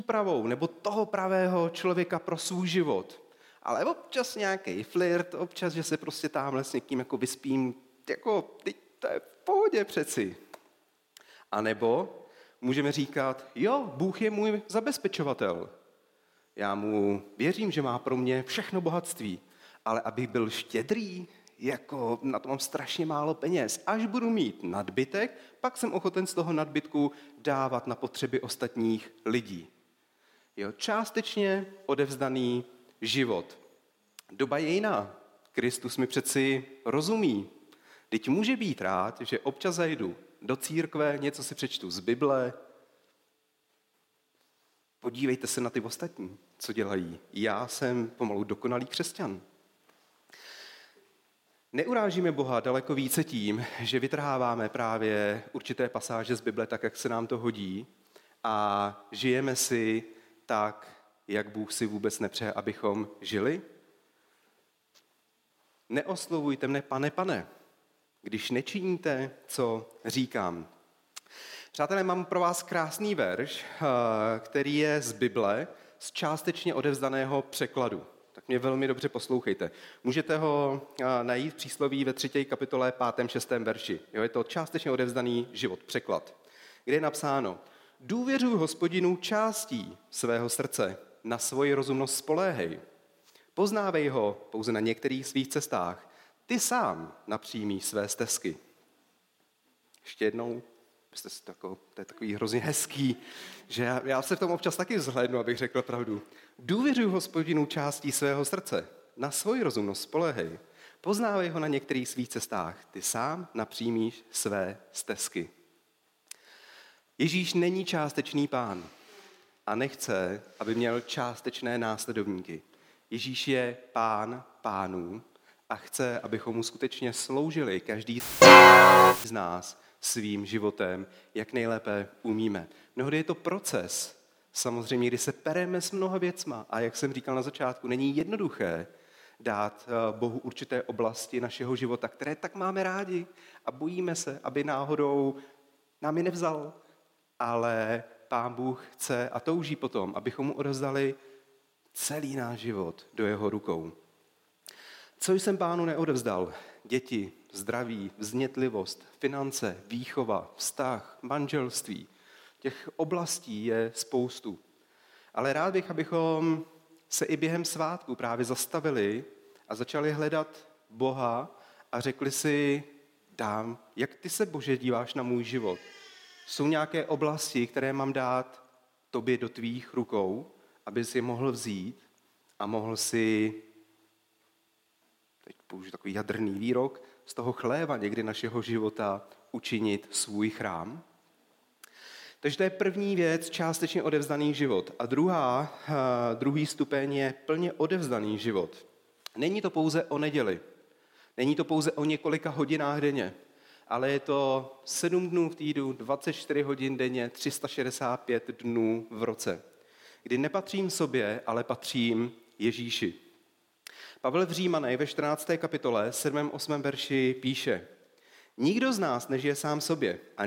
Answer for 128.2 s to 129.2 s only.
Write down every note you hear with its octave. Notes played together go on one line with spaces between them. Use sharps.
F#2 B2 C5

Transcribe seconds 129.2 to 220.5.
z nás svým životem, jak nejlépe umíme. Mnohdy je to proces, samozřejmě, kdy se pereme s mnoha věcma a jak jsem říkal na začátku, není jednoduché dát eh, Bohu určité oblasti našeho života, které tak máme rádi a bojíme se, aby náhodou nám je nevzal. Ale Pán Bůh chce a touží potom, abychom mu odevzdali celý náš život do jeho rukou. Co jsem pánu neodevzdal? Děti, zdraví, vznětlivost, finance, výchova, vztah, manželství. Těch oblastí je spoustu. Ale rád bych, abychom se i během svátku právě zastavili a začali hledat Boha a řekli si, dám, jak ty se, Bože, díváš na můj život? Jsou nějaké oblasti, které mám dát tobě do tvých rukou, aby si mohl vzít a mohl si, použiju takový jadrný výrok, z toho chléva někdy našeho života učinit svůj chrám? Takže to je první věc, částečně odevzdaný život. A druhá, eh, druhý stupeň je plně odevzdaný život. Není to pouze o neděli. Není to pouze o několika hodinách denně ale je to 7 dnů v týdnu, 24 hodin denně, 365 dnů v roce, kdy nepatřím sobě, ale patřím Ježíši. Pavel v Římanej ve 14. kapitole, 7. 8. verši píše, Nikdo z nás nežije sám sobě a